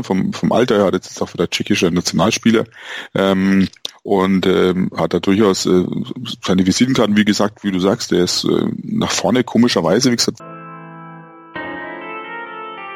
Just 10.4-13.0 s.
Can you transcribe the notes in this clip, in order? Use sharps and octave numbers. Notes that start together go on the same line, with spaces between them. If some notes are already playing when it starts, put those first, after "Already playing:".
Already playing: E3 A3 C4 E4
F3 A3 C#4 D#4
E4
A4
A#4
A4
G4